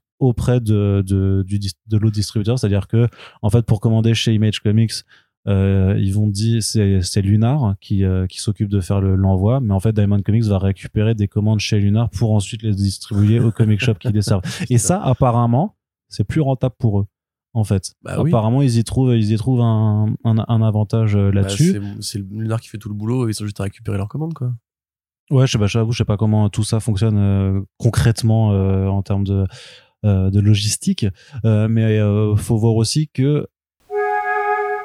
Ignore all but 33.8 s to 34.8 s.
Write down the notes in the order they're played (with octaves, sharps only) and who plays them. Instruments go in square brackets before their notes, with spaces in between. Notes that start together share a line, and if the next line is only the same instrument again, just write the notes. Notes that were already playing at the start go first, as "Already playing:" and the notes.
[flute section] G#4 F#5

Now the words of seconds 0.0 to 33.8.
auprès de de, du de l'autre distributeur. C'est à dire que en fait pour commander chez Image Comics euh, ils vont dire c'est c'est Lunar qui euh, qui s'occupe de faire le- l'envoi. Mais en fait Diamond Comics va récupérer des commandes chez Lunar pour ensuite les distribuer aux comic shops qui les servent. Et ça apparemment c'est plus rentable pour eux en fait Bah oui. apparemment ils y trouvent ils y trouvent un un, un avantage euh, Bah, là-dessus c'est- le Lunar qui fait tout le boulot et ils sont juste à récupérer leur commande, quoi. Ouais, je sais pas, j'avoue, je sais pas comment tout ça fonctionne euh, concrètement euh, en termes de euh, de logistique, mais faut voir aussi que